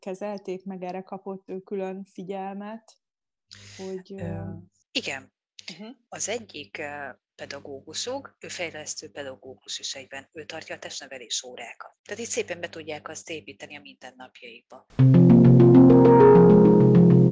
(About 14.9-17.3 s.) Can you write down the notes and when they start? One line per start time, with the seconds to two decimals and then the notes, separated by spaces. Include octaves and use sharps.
14.99 C3
15.14 F3
15.30 A#3
15.45 C3
15.60 F4
15.75 C4
15.90 A#4
16.05 A#4
16.20 G#4
16.35 F3
16.50 G#3
16.65 D#4
16.80 C3
16.95 F3
17.10 C3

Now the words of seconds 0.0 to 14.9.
kezelték, meg erre kapott ő külön figyelmet, hogy... Igen. Uh-huh. Az egyik pedagógusok, ő fejlesztő pedagógus is egyben, ő tartja a testnevelés órákat. Tehát így szépen be tudják azt építeni a mindennapjaikba.